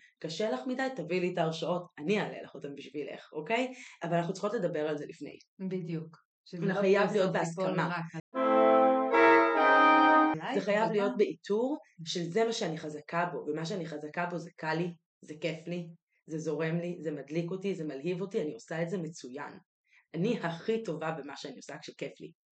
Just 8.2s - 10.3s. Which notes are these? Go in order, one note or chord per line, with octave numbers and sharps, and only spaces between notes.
A3 C4 E4
E4 G#4 A#4 C#5 E5
C4 C#4 D#4 G#4 F#5 G5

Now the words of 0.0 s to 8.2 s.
קשה לך מדי, תביאי לי את ההרשאות, אני אעלה לך אותם בשבילך, אוקיי? אבל אנחנו צריכות לדבר על זה לפני. בדיוק. שזה זה לא חייב להיות בהסכמה.